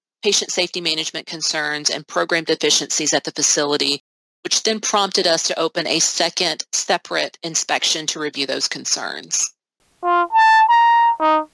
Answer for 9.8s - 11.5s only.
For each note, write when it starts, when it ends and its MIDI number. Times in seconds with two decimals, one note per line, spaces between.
10.04 10.22 65
10.33 10.68 81
10.69 11.11 82
11.20 11.40 63